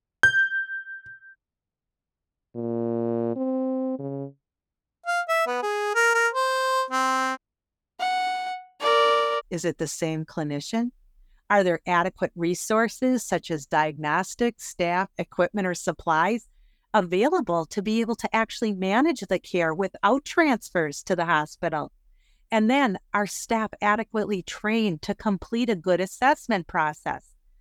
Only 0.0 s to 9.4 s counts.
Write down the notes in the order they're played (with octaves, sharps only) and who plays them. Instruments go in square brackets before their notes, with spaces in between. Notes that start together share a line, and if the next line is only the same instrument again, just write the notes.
[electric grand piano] G6
[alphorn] A#2
C4
C#3
[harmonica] F5
E5
B3
G#4
A#4
A#4
C5
C4
[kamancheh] F#5
A#4 D5